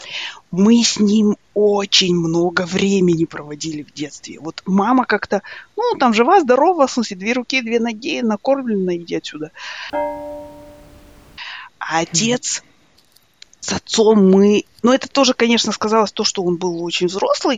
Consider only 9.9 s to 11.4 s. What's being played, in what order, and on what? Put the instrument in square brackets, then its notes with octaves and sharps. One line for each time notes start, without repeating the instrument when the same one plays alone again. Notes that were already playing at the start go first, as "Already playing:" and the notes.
[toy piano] D4 D5 F#5 A#5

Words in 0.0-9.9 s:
Мы с ним очень много времени проводили в детстве. Вот мама как-то, ну, там жива, здорова, в смысле, две руки, две ноги, накормлена, иди отсюда.